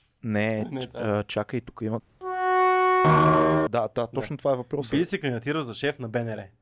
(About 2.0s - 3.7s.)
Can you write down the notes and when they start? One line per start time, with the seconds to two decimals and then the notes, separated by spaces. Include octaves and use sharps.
2.24 F#4
3.05 D#2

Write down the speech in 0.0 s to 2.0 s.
Не, Не а, чакай, тук има...